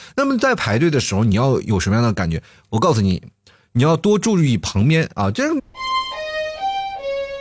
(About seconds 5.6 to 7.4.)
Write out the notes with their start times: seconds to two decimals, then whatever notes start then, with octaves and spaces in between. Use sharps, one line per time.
5.78 C6
6.16 D#5
6.60 G5
6.99 C#5